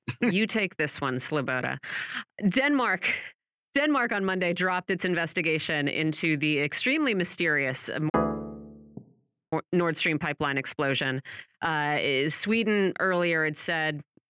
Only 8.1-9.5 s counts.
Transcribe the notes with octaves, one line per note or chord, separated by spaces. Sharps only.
D2 E3 G#4